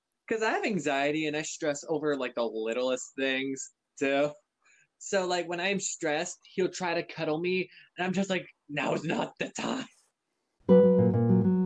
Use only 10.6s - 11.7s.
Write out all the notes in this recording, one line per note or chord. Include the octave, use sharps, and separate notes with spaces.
F#3 B4
F#3
A#2
A#2
F#3
F#3